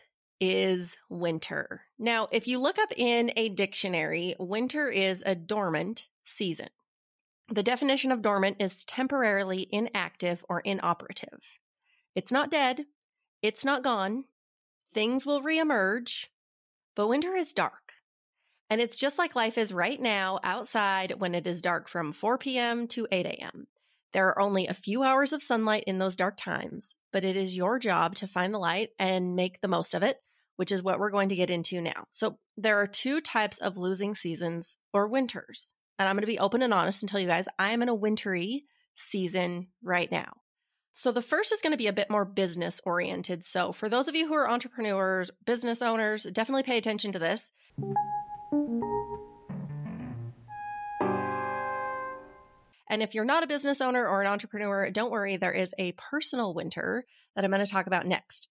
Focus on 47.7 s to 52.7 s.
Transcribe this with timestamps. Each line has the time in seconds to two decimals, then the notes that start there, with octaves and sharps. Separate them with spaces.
47.78 C#3 G#3 G4
47.96 G#5
48.52 D4
48.68 A#3
48.82 C2 G#4 A#5
49.49 D3 F#3 G#3
49.69 D3
49.85 F1 F3 A3
49.98 E1 D2 B3
50.12 A#2
50.50 G#5
51.01 G2 B2 G4 C5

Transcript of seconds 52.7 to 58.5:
And if you're not a business owner or an entrepreneur, don't worry. There is a personal winter that I'm going to talk about next.